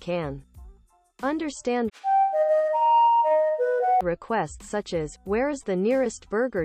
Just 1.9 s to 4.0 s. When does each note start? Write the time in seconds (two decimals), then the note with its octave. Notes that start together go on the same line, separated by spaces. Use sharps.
2.04 G5
2.32 D#5
2.48 D#5
2.73 A#5
3.24 D#5
3.59 B4
3.81 F#5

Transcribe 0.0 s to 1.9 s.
can understand